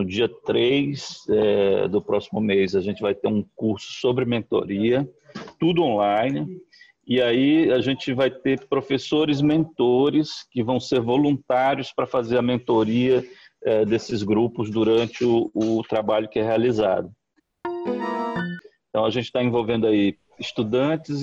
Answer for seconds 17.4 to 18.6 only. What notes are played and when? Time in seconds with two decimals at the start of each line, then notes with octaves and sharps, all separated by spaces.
17.65 F4 A#5
17.85 G#3 B3
18.01 A#3 E4 A#5
18.36 F3 F#6 A6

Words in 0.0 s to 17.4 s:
dia 3 é, do próximo mês, a gente vai ter um curso sobre mentoria, tudo online e aí a gente vai ter professores mentores que vão ser voluntários para fazer a mentoria é, desses grupos durante o, o, trabalho que é realizado.